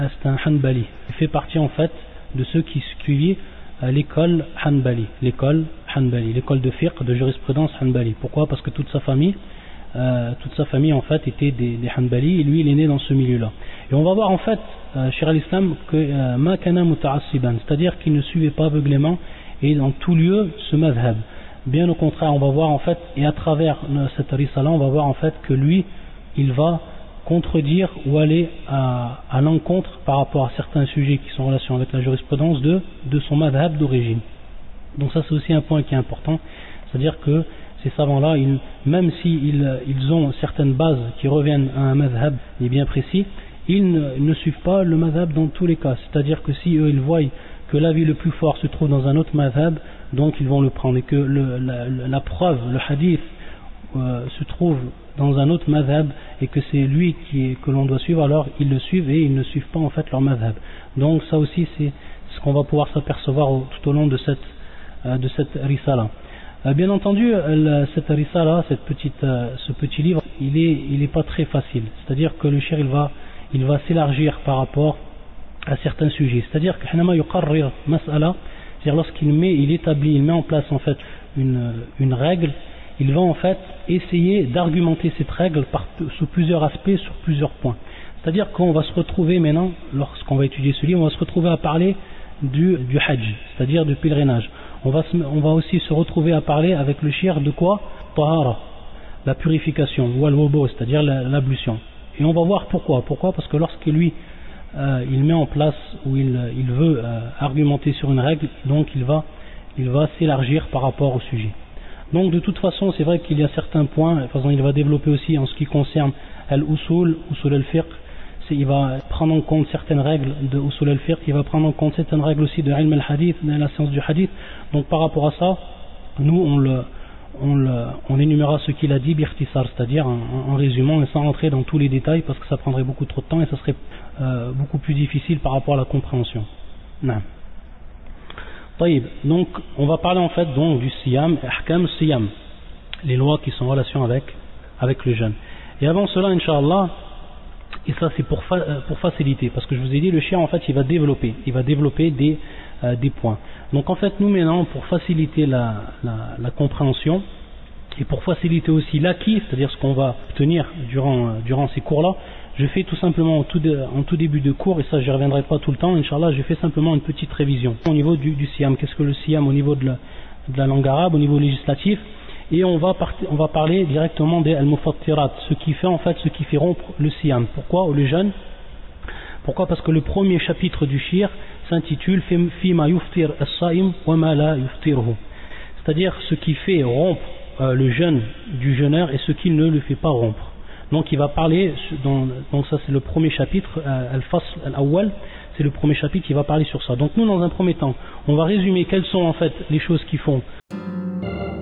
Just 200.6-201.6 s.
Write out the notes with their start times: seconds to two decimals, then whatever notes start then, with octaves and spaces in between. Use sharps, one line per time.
200.70 G2 F3 F#3 A3
201.22 D#2 A2 G3 F5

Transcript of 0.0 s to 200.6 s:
un Hanbali. Il fait partie en fait de ceux qui suivaient euh, l'école Hanbali, l'école Hanbali, l'école de fiqh, de jurisprudence Hanbali. Pourquoi? Parce que toute sa famille, euh, toute sa famille en fait était des, Hanbali et lui il est né dans ce milieu-là. Et on va voir en fait euh, chez l'islam que Makana euh, muta'assiban, c'est-à-dire qu'il ne suivait pas aveuglément et dans tout lieu ce madhab. Bien au contraire, on va voir en fait, et à travers cette risala, on va voir en fait que lui, il va contredire ou aller à, à l'encontre par rapport à certains sujets qui sont en relation avec la jurisprudence de, de son madhab d'origine. Donc ça c'est aussi un point qui est important, c'est-à-dire que ces savants-là, même s'ils ils ont certaines bases qui reviennent à un madhab bien précis, ils ne, suivent pas le madhab dans tous les cas. C'est-à-dire que si eux ils voient que l'avis le plus fort se trouve dans un autre madhab, donc ils vont le prendre. Et que la, preuve, le hadith, euh, se trouve dans un autre madhab et que c'est lui que l'on doit suivre, alors ils le suivent et ils ne suivent pas en fait leur madhab. Donc ça aussi c'est ce qu'on va pouvoir s'apercevoir tout au long de cette, euh, de cette. Euh, bien entendu, cette risala, cette petite, euh, ce petit livre, il est, il est pas très facile. C'est-à-dire que le cher, il va, il va s'élargir par rapport à certains sujets. C'est-à-dire que mas'ala, c'est-à-dire lorsqu'il met, il établit, il met en place en fait une, règle, il va en fait essayer d'argumenter cette règle sous plusieurs aspects, sur plusieurs points. C'est-à-dire qu'on va se retrouver maintenant, lorsqu'on va étudier ce livre, on va se retrouver à parler du, du hajj, c'est-à-dire du pèlerinage on va, on va aussi se retrouver à parler avec le shir de quoi? Tahara, la purification, ou al c'est-à-dire l'ablution. Et on va voir pourquoi. Pourquoi? Parce que lorsque lui, euh, il met en place ou il, il veut euh, argumenter sur une règle, donc il va, il va s'élargir par rapport au sujet. Donc de toute façon, c'est vrai qu'il y a certains points, de façon, il va développer aussi en ce qui concerne al-usul, usul al-fiqh, il va prendre en compte certaines règles de usul al-fiqh, il va prendre en compte certaines règles aussi de ilm al-hadith, de la science du hadith. Donc par rapport à ça, nous on on, énumérera ce qu'il a dit birtisar, c'est-à-dire en, résumant et sans rentrer dans tous les détails parce que ça prendrait beaucoup trop de temps et ça serait euh, beaucoup plus difficile par rapport à la compréhension. Non. Donc on va parler en fait donc du siyam, ahkam siyam, les lois qui sont en relation avec, avec le jeûne. Et avant cela, Inch'Allah, et ça c'est pour, fa pour faciliter, parce que je vous ai dit, le chien en fait il va développer, il va développer des, euh, points. Donc en fait nous maintenant, pour faciliter la, compréhension, et pour faciliter aussi l'acquis, c'est-à-dire ce qu'on va obtenir durant, euh, ces cours-là, je fais tout simplement en tout, début de cours, et ça je reviendrai pas tout le temps, Inch'Allah, je fais simplement une petite révision. Au niveau du, siam, qu'est-ce que le siam au niveau de la langue arabe, au niveau législatif, Et on va, parler directement des al-mufattirat, ce qui fait en fait, ce qui fait rompre le siyam. Pourquoi le jeûne Pourquoi? Parce que le premier chapitre du shir s'intitule Fima yuftir as-saim wa ma la yuftirhu. C'est-à-dire ce qui fait rompre euh, le jeûne du jeûneur et ce qui ne le fait pas rompre. Donc il va parler, donc ça c'est le premier chapitre, euh, Al-Fasl Al-Awwal, c'est le premier chapitre qui va parler sur ça. Donc nous dans un premier temps, on va résumer quelles sont en fait les choses qui font